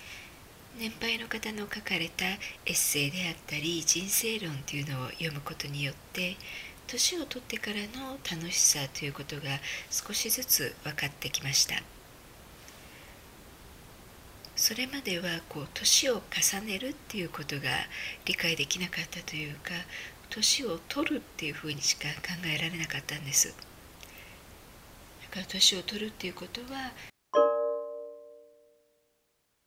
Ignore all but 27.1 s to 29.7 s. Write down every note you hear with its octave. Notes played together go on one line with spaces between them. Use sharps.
D4 A#4 D5 C6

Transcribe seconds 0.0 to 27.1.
年配の方の書かれたエッセイであったり人生論というのを読むことによって年を取ってからの楽しさということが少しずつ分かってきました。それまではこう年を重ねるっていうことが理解できなかったというか年を取るっていうふうにしか考えられなかったんですだから年を取るっていうことは